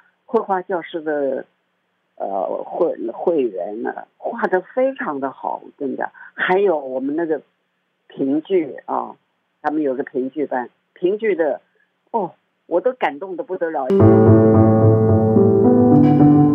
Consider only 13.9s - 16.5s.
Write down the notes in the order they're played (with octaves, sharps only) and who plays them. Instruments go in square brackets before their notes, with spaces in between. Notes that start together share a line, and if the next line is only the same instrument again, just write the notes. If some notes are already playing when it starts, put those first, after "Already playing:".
Already playing: [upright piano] G3
A2
A2
A2
A2
A2
G3
B3
D3
D3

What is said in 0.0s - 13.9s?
绘画教师的呃会会员呢，画的非常的好，真的。还有我们那个评剧啊，他们有个评剧班，评剧的哦，我都感动的不得了。